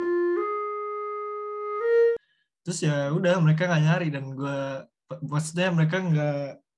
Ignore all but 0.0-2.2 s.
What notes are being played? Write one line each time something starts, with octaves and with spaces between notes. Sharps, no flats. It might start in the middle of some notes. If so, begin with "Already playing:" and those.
Already playing: F4
G#4
A#4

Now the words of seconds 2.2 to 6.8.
Terus ya udah mereka nggak nyari dan gue maksudnya mereka nggak